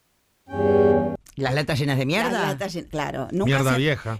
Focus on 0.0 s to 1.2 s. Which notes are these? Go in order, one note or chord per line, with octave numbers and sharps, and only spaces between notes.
E2 G2 C#4 G5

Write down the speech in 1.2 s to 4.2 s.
¿Las latas llenas de mierda? las latas llen- claro, nunca Mierda se- vieja.